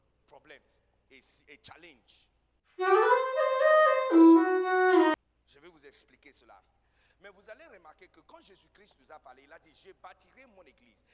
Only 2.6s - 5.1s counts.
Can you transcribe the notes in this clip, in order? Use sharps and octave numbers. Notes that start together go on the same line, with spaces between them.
F#4
G4
A4
B4
C5
D#5
C5
D#5
C5
E4
F#4
F#4
D#4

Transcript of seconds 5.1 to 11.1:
Je vais vous expliquer cela. Mais vous allez remarquer que quand Jésus-Christ nous a parlé, il a dit, je bâtirai mon église.